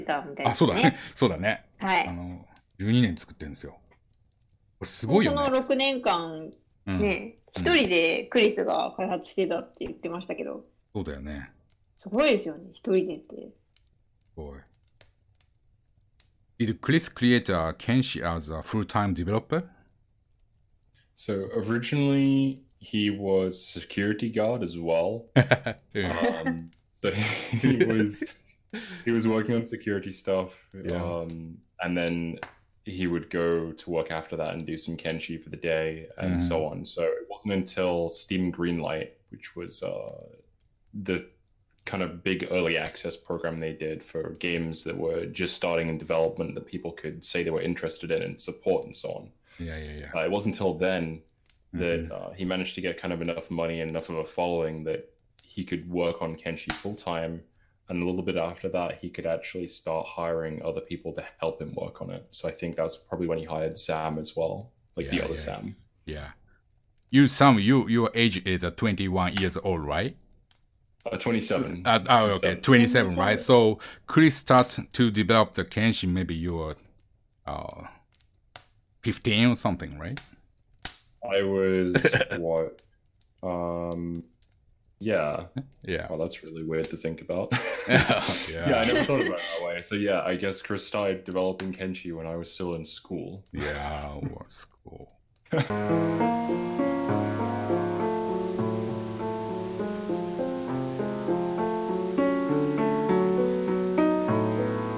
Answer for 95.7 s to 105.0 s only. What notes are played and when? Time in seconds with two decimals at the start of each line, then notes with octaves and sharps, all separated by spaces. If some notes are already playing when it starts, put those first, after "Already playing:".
Already playing: G#2 G#3
95.89 E3
96.20 A#3
96.49 F3
96.79 C#4
97.09 G#2
97.39 A#3
97.70 F3
98.00 A3
98.29 F#3
98.58 A2
98.89 A2
99.19 A3
99.49 F#3
99.79 G#3
100.09 F3
100.39 C4
100.68 C3
100.99 G#3
101.28 F3
101.58 A3
101.89 F#3
102.18 C#4
102.49 D3
102.78 A3
103.09 F#3
103.38 B3
103.68 F#3
103.98 D#4
104.28 A2
104.58 B3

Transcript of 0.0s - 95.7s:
た。あ、そうだね。そうだね。はい。あの、12年作ってるんですよ。すごいよそのね。6年間 うん、ね、うん一人でクリスが開発してたって言ってましたけど、そうだよね。すごいですよね、一人でって。すごい。Did Chris create a Kenshi as a full-time developer? So originally he was security guard as well. um, so he was he was working on security stuff Yeah. um, and then he would go to work after that and do some kenshi for the day and so on so it wasn't until steam greenlight which was uh, the kind of big early access program they did for games that were just starting in development that people could say they were interested in and support and so on. Yeah, yeah, yeah. Uh, it wasn't until then that mm-hmm. uh, he managed to get kind of enough money and enough of a following that he could work on Kenshi full time. And a little bit after that, he could actually start hiring other people to help him work on it. So I think that's probably when he hired Sam as well, like yeah, the other yeah. Sam. Yeah. You, Sam, you your age is uh, 21 years old, right? Uh, 27. Uh, oh, okay, 27, right? 27. So, Chris start to develop the Kenshin, maybe you were uh, 15 or something, right? I was what? Um, yeah. Yeah. Well, that's really weird to think about. yeah. yeah, I never thought about it that way. So yeah, I guess Chris started developing Kenshi when I was still in school. Yeah, was cool.